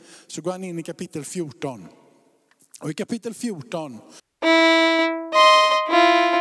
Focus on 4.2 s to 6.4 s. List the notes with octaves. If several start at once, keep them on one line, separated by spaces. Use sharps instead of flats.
E4
D#5 C6
E4 F4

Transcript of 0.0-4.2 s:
så går han in i kapitel 14. Och i kapitel 14